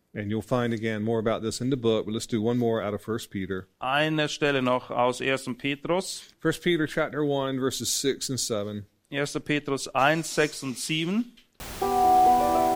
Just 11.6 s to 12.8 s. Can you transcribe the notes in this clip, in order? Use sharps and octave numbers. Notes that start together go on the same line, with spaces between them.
B3 G4
E4
B3 B4
D5
E4
E5